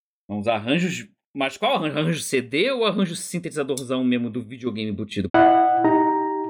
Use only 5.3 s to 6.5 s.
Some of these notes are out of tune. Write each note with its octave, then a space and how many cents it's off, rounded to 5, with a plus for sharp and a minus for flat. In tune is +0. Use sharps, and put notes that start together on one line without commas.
E4 +0 D#5 -30 F#5 +0
D#4 +25 G4 -10 A#5 +0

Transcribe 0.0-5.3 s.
Os arranjos. Mas qual arranjo? Arranjo CD ou arranjo sintetizadorzão mesmo do videogame embutido?